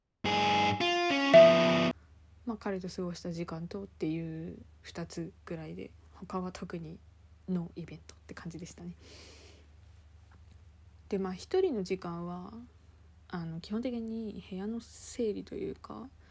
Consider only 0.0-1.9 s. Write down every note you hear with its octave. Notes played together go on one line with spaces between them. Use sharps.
G2 G#4
F4
C#4
F3 B3 E5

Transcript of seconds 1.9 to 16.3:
まあ、彼と過ごした時間とっていう2つぐらいで他は特に ノーイベントって感じでしたね。でまあ一人の時間はあの基本的に部屋の整理というか